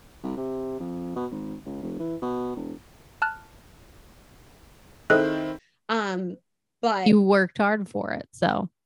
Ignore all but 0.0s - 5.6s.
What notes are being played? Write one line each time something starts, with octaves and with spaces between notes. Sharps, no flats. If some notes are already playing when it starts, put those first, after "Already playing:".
C2
C3
F2
B2
G#1
C#2
F1
E3
B2
E1
A5 F6 F#6
D#3 C4 E4 G#4 A4 D#5 F#6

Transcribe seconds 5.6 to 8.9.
Um but you worked hard for it so.